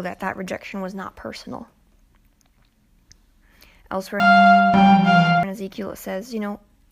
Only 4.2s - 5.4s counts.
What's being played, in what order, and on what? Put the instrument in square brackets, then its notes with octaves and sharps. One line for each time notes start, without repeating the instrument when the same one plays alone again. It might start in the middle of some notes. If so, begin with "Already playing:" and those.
Already playing: [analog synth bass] G3 [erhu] F5
[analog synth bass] G3 [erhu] G5
[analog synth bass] F3
[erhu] F5
[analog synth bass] E3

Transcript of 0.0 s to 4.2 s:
that that rejection was not personal. Elsewhere